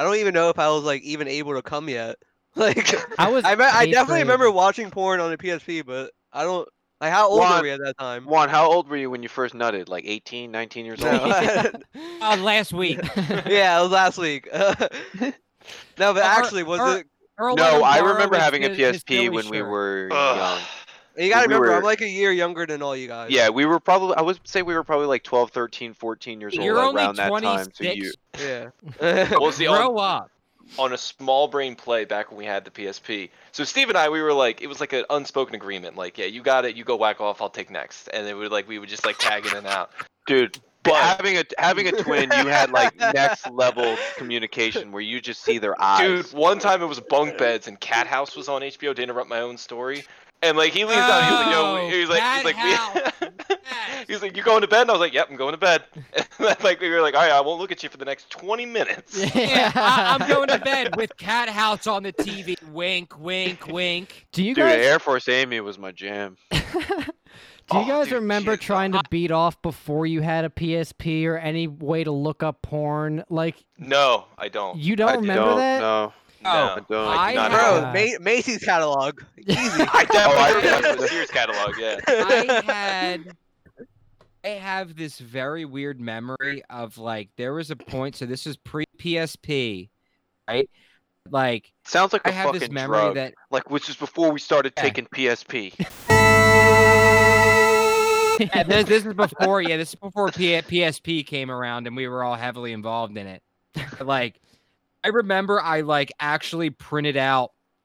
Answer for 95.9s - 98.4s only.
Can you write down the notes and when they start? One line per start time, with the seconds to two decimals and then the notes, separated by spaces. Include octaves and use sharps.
96.10 G#1 G#2 C#3 A3 A4 B5 E6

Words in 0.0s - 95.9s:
I don't even know if I was like even able to come yet. Like, I was. I me- I definitely grade. remember watching porn on a PSP, but I don't. Like, how old Juan- were we at that time? Juan, how old were you when you first nutted? Like 18, 19 years old? No. Uh, last week. yeah, it was last week. no, but Or- actually, was or- it? Earl No, I remember his- having a his- his PSP Philly when we shirt. were young. Ugh. You gotta we remember, were- I'm like a year younger than all you guys. Yeah, we were probably, I would say we were probably like 12, 13, 14 years old You're only around that time. So 26. you, Yeah. Well, see, on, Grow up. on a small brain play back when we had the PSP. So Steve and I, we were like, it was like an unspoken agreement. Like, yeah, you got it, you go whack off, I'll take next. And it would like we would just like tag in and out. dude, But- having a having a twin, you had like next level communication where you just see their eyes. Dude, one time it was bunk beds and Cat House was on HBO to interrupt my own story. And like he leans out, he was like, Oh, "Yo," he was like, he's House. like, he's like, "You going to bed?" And I was like, "Yep, I'm going to bed." And like we were like, "All right, I won't look at you for the next 20 minutes." Yeah, I, I'm going to bed with Cat House on the TV. Wink, wink, wink. Do you Dude, guys? Air Force Amy was my jam. Do you Oh, guys dude, remember shit. trying to beat off before you had a PSP or any way to look up porn? Like No, I don't. you don't I remember don't, that? No. No. Oh, I don't. I not have- Bro, God. Macy's catalog. Easy. I definitely Oh, remember remember the Sears catalog. Yeah. I had I have this very weird memory of like there was a point so this is pre PSP, right? Like Sounds like a I have fucking this memory drug. that like, which is before we started Yeah. taking PSP.